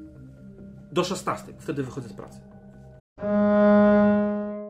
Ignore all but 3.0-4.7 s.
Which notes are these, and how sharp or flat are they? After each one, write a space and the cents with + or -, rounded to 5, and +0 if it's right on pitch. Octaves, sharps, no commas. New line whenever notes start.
G#3 -5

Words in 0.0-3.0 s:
do 16. Wtedy wychodzę z pracy.